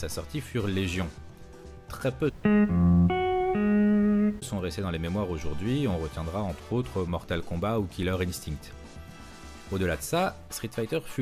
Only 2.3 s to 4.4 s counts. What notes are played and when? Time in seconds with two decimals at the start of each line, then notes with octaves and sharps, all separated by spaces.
2.45 G#3
2.69 F2
3.10 F#4
3.55 G#3